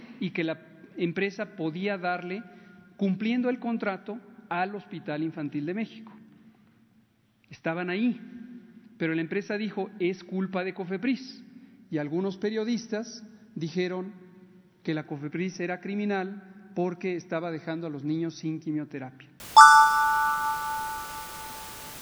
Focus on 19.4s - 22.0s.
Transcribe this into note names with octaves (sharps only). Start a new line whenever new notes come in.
A5 D6 E6 F#6